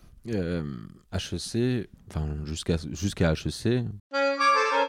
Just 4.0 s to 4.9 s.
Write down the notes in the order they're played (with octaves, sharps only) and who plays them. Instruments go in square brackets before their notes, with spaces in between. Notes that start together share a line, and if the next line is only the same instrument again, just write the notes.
[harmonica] C#4
C#5 D6
A4 C5
C#4 A#4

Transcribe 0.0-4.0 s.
euh, HEC, enfin jusqu'à jusqu'à HEC,